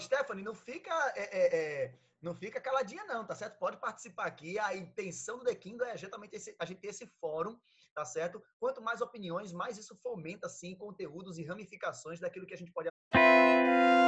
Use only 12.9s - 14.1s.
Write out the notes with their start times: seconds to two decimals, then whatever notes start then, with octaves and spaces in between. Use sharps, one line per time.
13.15 C4 F4 B4 E5
13.69 F5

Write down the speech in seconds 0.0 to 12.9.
Stephanie, não fica, é, é, é, não fica caladinha, não, tá certo? Pode participar aqui. A intenção do The King é justamente esse, a gente ter esse fórum tá certo? Quanto mais opiniões, mais isso fomenta, sim, conteúdos e ramificações daquilo que a gente pode